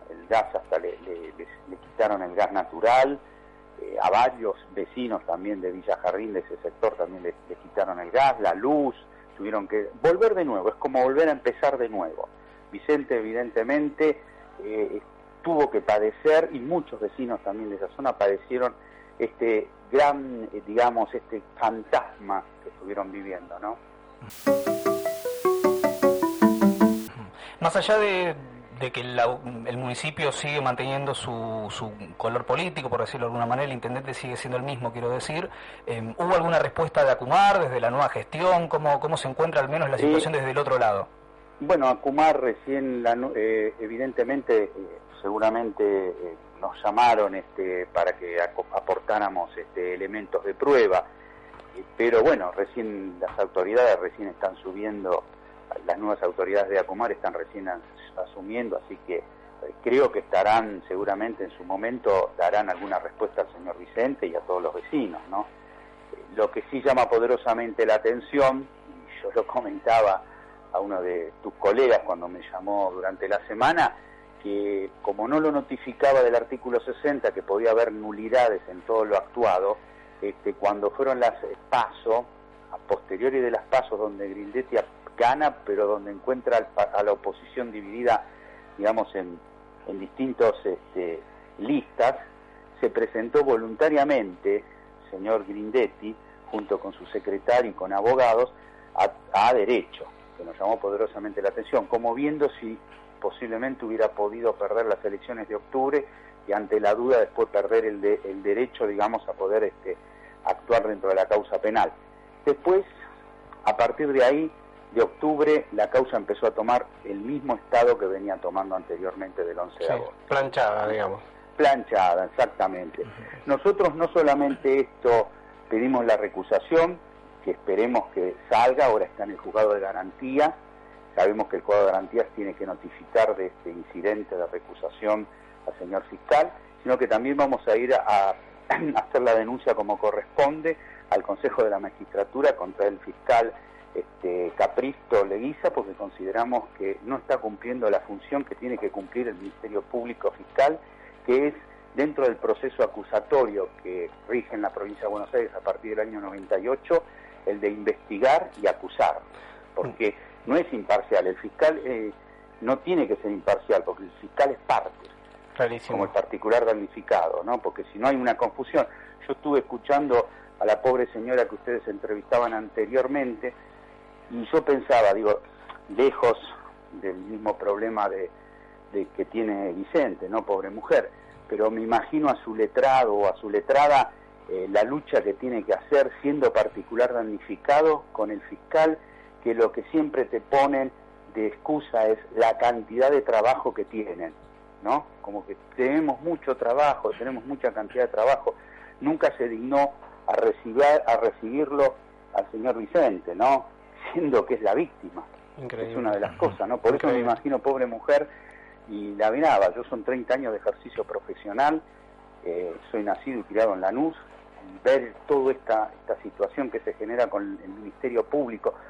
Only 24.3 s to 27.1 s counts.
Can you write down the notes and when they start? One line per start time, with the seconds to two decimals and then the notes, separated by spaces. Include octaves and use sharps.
24.47 C#4 G4
24.66 E4 G4
24.86 E4 G4
25.05 E5
25.25 B4
25.45 F#4
25.64 D4 F#4
25.84 D4 E5
26.03 C#4 F#4
26.23 E4
26.42 A3 E4
26.61 G3 E4
26.81 A3 E4